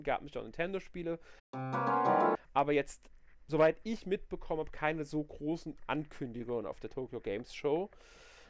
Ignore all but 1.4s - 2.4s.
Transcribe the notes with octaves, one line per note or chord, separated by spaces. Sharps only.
C3
A#3 A#4 B4 C#5
B3 C#4 C5
D#3 E3 F#3 G3
A3 F4 A4